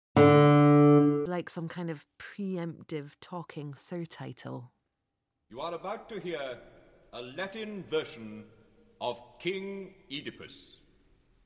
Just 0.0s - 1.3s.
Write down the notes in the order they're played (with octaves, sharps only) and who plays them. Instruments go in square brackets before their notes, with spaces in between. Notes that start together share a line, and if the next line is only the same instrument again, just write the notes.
[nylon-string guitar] D3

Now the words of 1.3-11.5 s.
like some kind of preemptive talking surtitle. You are about to hear a Latin version of King Oedipus.